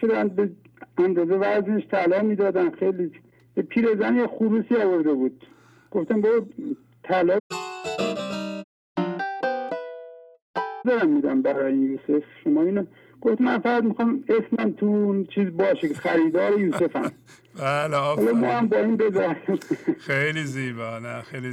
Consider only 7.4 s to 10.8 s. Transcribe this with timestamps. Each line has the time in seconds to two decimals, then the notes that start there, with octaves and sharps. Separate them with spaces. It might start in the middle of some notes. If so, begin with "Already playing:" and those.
7.51 F#4 G#4 F#5 A5 C6
7.84 E4 A4 F#5
7.98 D#3 F#3 G3 A3 A#3 E4
8.16 G3 C4
8.30 G3 D#4
8.97 F3 F#3 D4 F4
9.19 G4
9.43 B3 G4 C5
9.71 B4 E5
10.56 G4 A4 G#5 B5